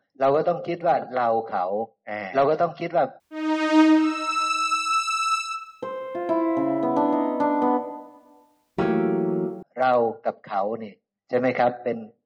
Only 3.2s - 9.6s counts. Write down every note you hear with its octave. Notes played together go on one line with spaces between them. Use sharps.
D#4
E6
C5
F4
E4
C#3
B3
D4
D#4
D4
B3
E3 F#3 A3 A#3 G4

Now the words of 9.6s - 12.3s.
เรากับเขานี่ใช่ไหมครับ เป็น